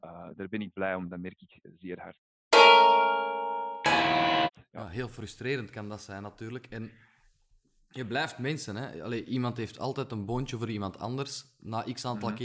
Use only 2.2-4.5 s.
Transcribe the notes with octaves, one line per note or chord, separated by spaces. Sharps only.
G#3 A3 C#4 A#4
D#2 E4 G#5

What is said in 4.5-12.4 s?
Ja. ja. heel frustrerend kan dat zijn natuurlijk. En je blijft mensen. Hè? Allee, iemand heeft altijd een boontje voor iemand anders na x aantal mm -hmm.